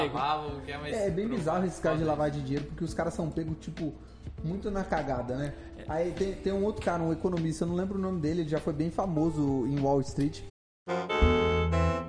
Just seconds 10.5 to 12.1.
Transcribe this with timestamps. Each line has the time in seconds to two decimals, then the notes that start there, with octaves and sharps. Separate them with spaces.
10.87 F#2 F3
11.09 D2 G#3 A4
11.22 E2
11.72 E3 C4 E5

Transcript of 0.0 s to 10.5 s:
lavava, o que é mais... É, é bem pro- bizarro esses caras de lavagem de dinheiro, porque os caras são pegos, tipo, muito na cagada, né? Aí tem, tem um outro cara, um economista, eu não lembro o nome dele, ele já foi bem famoso em Wall Street.